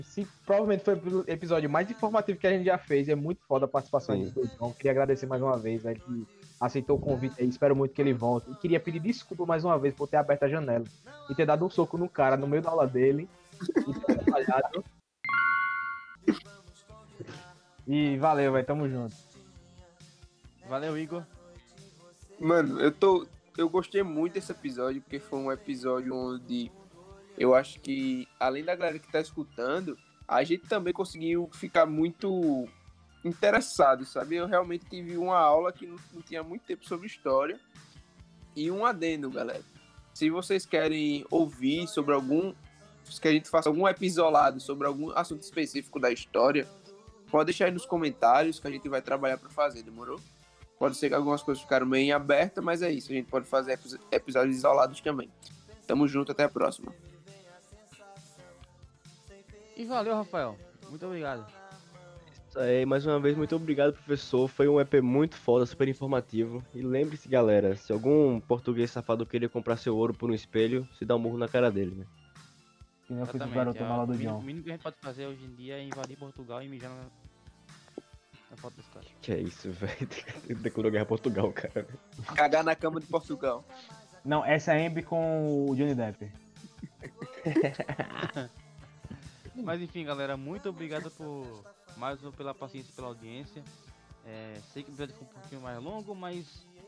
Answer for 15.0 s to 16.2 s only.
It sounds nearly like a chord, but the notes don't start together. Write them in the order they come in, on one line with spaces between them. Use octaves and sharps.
C7 C#6 F6 F#6